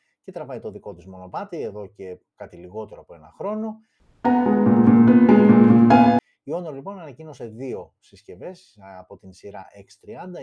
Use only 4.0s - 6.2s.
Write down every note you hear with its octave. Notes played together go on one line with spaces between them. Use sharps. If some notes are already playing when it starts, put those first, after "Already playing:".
B3 F#5 A#5
G#3
A#2
A#2
B3
G#3
A#2
A#2
B3 F5 G#5